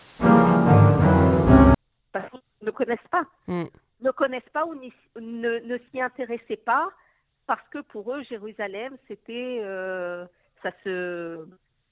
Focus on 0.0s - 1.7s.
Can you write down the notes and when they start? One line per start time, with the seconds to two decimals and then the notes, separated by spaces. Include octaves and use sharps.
0.22 C#3 E3 F3 G3 A#3
0.65 G#2 D3 D#3
0.97 F2 D#3 E3 F#3
1.44 G#1 C#2 C3 F#3 C4 C#4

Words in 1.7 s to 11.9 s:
parce qu'ils ne connaissent pas Mm. ne connaissent pas ou ne, ne s'y intéressaient pas parce que pour eux Jérusalem c'était euh, ça se